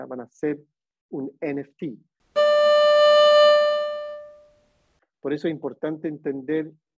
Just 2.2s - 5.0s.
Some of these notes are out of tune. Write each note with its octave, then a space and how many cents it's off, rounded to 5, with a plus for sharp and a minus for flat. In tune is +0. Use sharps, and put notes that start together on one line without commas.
D5 +20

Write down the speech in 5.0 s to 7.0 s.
Por eso es importante entender